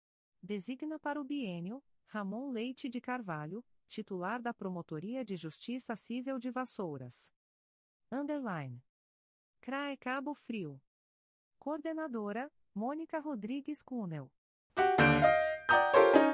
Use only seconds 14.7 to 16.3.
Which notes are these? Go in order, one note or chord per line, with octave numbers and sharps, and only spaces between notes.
F#4 G4 F#5
D#2 D3 G6 D7
D#5 F5
D5 F#5 G5 A#5 D#6 G6
F4 G4 A4 A#4 C5 C#5
C#4 D#4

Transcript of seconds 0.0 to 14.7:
Designa para o bienio, Ramon Leite de Carvalho, titular da Promotoria de Justiça Civil de Vassouras. Underline. CRAE Cabo Frio. Coordenadora, Mônica Rodrigues Cunel.